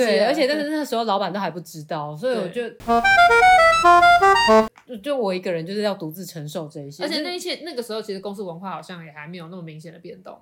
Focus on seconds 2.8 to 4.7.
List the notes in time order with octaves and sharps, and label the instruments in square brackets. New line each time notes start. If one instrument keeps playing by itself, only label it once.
[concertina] A#3
G5
F5
A#4
F#5
E5
E6
F4
F5
G4
A#5
A3